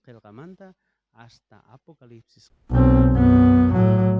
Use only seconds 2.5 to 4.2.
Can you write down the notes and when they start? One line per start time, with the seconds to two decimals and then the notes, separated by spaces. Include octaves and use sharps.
2.71 B1 C4
3.12 F#2 B3
3.73 A2 F#3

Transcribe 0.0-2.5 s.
qillqamanta hasta Apocalipsis